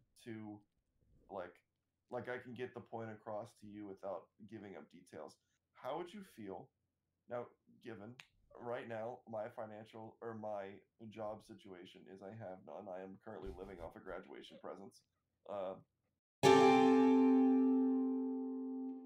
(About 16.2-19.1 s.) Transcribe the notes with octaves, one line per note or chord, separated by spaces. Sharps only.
C4 F4 G4 A4 G#5